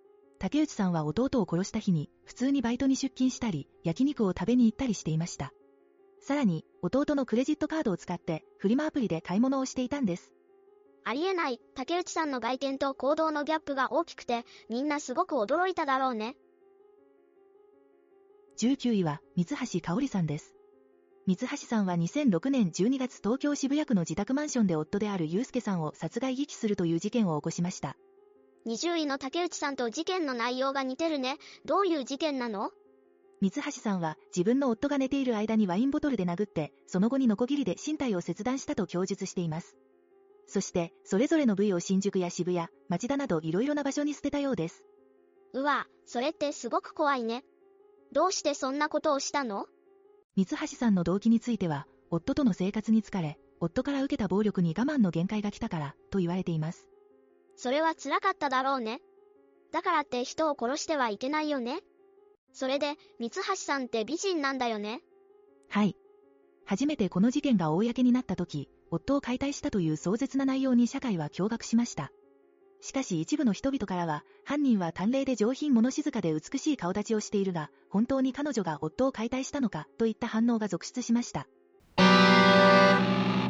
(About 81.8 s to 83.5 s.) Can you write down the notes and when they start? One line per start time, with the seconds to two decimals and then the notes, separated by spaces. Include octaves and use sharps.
81.99 B2 F#3 G3 G4 B4 D5 A#5